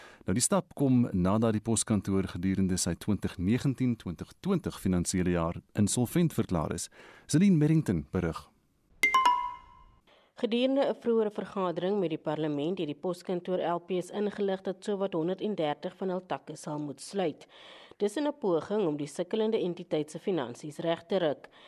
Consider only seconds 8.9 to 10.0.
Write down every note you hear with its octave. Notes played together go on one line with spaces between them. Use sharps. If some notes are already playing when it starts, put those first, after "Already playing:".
C7
C6
B5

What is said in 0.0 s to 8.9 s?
Nou die stap kom nadat die poskantoor gedurende sy 2019-2020 finansiële jaar insolvent verklaar is. Celine Merrington berig.